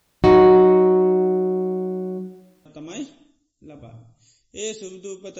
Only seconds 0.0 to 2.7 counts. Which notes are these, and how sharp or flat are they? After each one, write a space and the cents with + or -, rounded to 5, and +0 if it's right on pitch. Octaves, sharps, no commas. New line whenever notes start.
F#3 +0 D#4 +0 F#4 +0